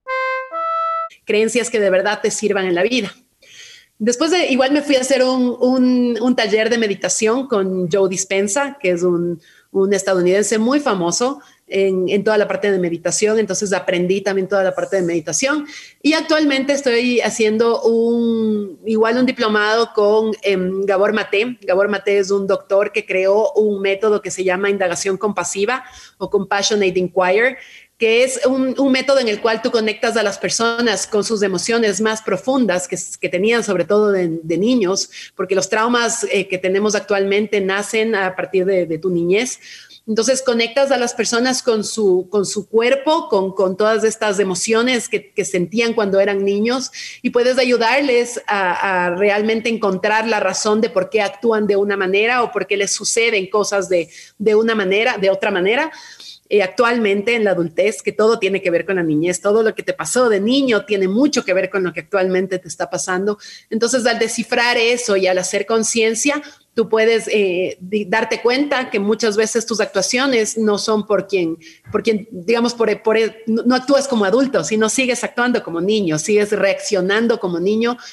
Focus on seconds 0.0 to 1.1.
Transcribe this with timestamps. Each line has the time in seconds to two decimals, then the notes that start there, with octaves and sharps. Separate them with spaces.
0.08 C5
0.52 E5